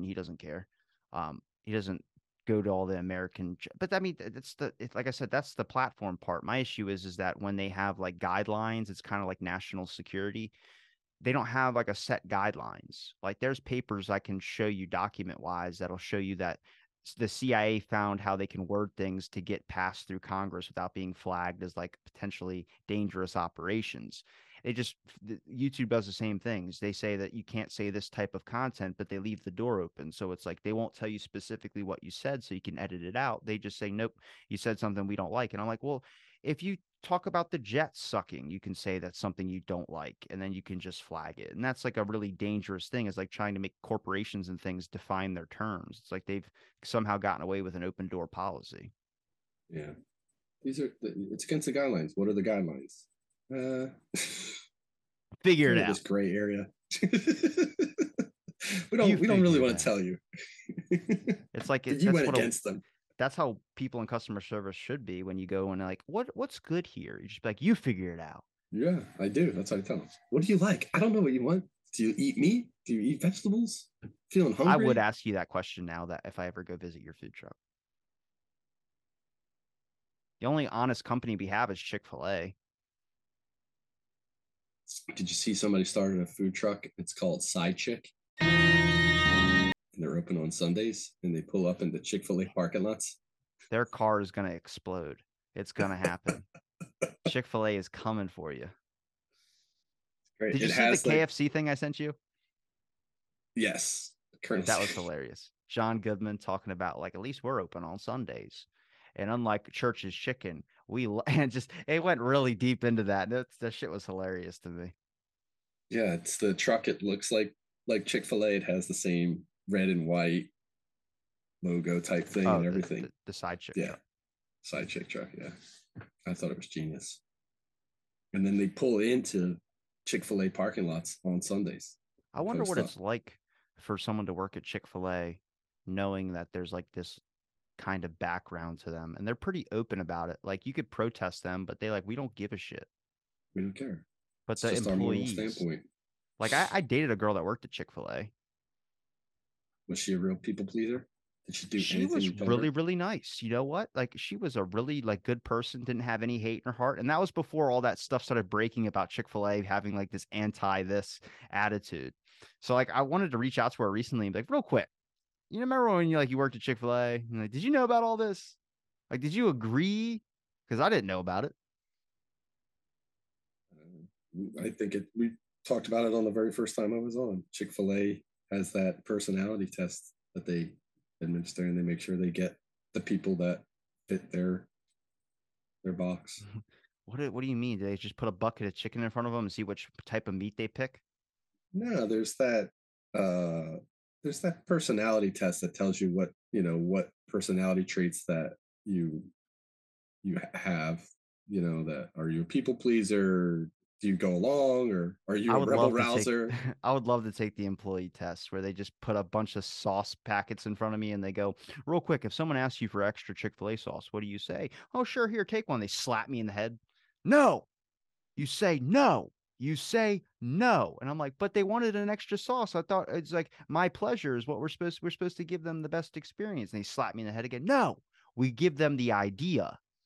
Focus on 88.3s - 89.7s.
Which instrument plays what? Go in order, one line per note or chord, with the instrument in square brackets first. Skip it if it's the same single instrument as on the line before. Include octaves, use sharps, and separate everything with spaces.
[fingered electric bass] E1 D2 [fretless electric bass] E3 F3 [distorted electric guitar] D#4 [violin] A#6
[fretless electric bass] C#2 F#2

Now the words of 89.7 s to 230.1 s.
and they're open on Sundays. And they pull up in the Chick Fil A parking lots. Their car is gonna explode. It's gonna happen. Chick Fil A is coming for you. Great. Did you it see the like- KFC thing I sent you? yes, Colonel That was hilarious. John Goodman talking about like at least we're open on Sundays. And unlike Church's Chicken, we and just it went really deep into that. That, that shit was hilarious to me. Yeah, it's the truck. It looks like like Chick Fil A. It has the same red and white logo type thing Oh, and everything. The, the side chick. Yeah. truck. Side chick truck. Yeah. I thought it was genius. And then they pull into Chick fil A parking lots on Sundays. I wonder what it's like for someone to work at Chick fil A knowing that there's like this kind of background to them. And they're pretty open about it. Like you could protest them, but they like, we don't give a shit. We don't care. But It's the just our moral employees, standpoint. like I, I dated a girl that worked at Chick fil A. Was she a real people pleaser? She do she was really really nice you know what? Like she was a really like good person didn't have any hate in her heart and that was before all that stuff started breaking about chick-fil-a having like this anti this attitude. So like i wanted to reach out to her recently and be like real quick you remember when you like you worked at chick-fil-a? And like did you know about all this? Like did you agree? Because i didn't know about it. Uh, I think it. We talked about it on the very first time I was on. Chick Fil A has that personality test that they administer, and they make sure they get the people that fit their their box. what do, what do you mean do they just put a bucket of chicken in front of them and see which type of meat they pick No, there's that. uh There's that personality test that tells you what you know what personality traits that you you have. You know that are you a people pleaser? Do you go along, or are you I a rebel rouser? take, I would love to take the employee test where they just put a bunch of sauce packets in front of me and they go, real quick, if someone asks you for extra Chick-fil-A sauce, what do you say? Oh, sure, here, take one. They slap me in the head. No. You say no. You say no. And I'm like, but they wanted an extra sauce. I thought it's like my pleasure is what we're supposed we're supposed to give them the best experience. And they slap me in the head again. No. We give them the idea